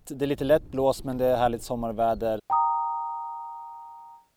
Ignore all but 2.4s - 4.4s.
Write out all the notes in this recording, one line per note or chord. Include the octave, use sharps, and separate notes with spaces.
G5 A#5 D#6